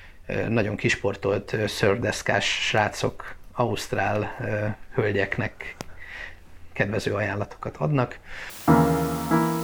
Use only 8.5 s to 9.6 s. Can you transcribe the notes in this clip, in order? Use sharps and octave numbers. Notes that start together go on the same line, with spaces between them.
D#2 C#3 E3 A#3 E4
E3 A#3 E4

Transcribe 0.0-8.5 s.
nagyon kisportolt szördeszkás srácok, ausztrál hölgyeknek kedvező ajánlatokat adnak.